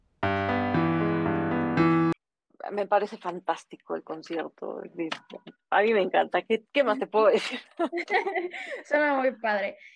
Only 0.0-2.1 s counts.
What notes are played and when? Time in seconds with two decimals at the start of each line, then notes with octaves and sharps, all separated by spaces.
0.23 G2
0.49 B3
0.74 E3
1.01 G#3
1.26 G2
1.51 B3
1.77 E3